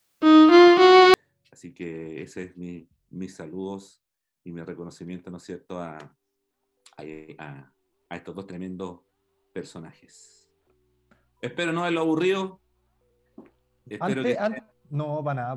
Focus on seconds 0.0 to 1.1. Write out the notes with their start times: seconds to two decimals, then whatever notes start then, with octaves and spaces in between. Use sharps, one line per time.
0.23 D#4
0.51 F4
0.79 F#4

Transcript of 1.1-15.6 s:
Así que ese es mi, mis saludos y mi reconocimiento, ¿no es cierto?, a, a, a estos dos tremendos personajes. Espero no haberlo aburrido. Espero Antes, que- no, para nada.